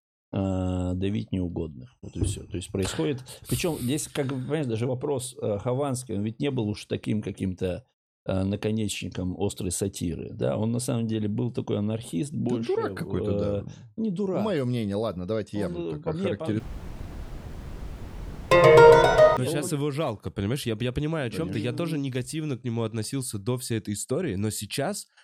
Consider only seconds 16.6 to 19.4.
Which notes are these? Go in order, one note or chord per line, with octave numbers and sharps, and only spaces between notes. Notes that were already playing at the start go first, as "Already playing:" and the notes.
F3
D#3
A#4
B4
F#5
D#5